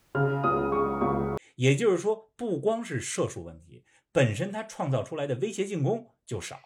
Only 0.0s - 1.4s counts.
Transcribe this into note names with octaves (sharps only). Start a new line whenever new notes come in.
C#3 F6
C#2 D#6
G#3 C#6
C#2 C#6